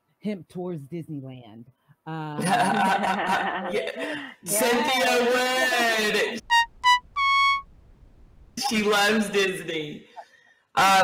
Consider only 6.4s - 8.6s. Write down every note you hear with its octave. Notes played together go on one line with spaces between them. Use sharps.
A#5
B5
C#6